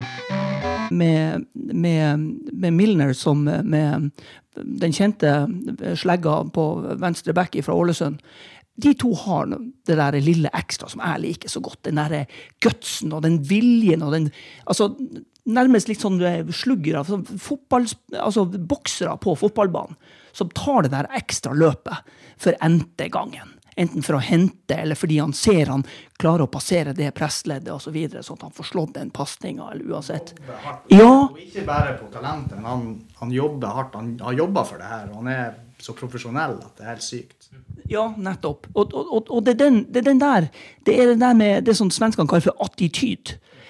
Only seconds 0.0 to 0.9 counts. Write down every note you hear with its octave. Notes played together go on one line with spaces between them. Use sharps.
B2 G5
B4
C#2 G3
E2 F5 B5
A3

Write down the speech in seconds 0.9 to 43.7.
med, med, Milner som med den kjente slegga på venstre back fra Ålesund de to har det der lille ekstra som jeg liker så godt. Den der gutsen og den viljen og den altså Nærmest litt sånn eh, sluggere, sånn fotball, altså boksere på fotballbanen, som tar det der ekstra løpet for n-te gangen. Enten for å hente, eller fordi han ser han klarer å passere det pressleddet osv., så videre, sånn at han får slått den pasninga, eller uansett. Ja. Og ikke bare på talentet, men han, han jobber hardt. Han har jobba for det her. og han er så profesjonell at det er helt sykt. Ja, nettopp. Og, og, og det, er den, det, er den, der Det er det der med det som svenskene kaller for attityd.